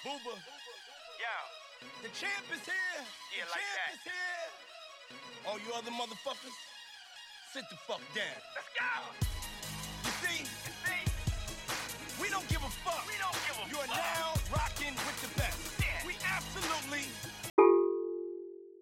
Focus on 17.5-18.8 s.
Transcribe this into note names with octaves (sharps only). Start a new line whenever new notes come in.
F4 G4 A4 G#5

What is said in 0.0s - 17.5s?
Booba. Yo. The champ is here. Yeah, the like champ that. is here. All you other motherfuckers, sit the fuck down. Let's go. You see? You see? We don't give a fuck. We don't give a fuck. You are now rocking with the best. Yeah. We absolutely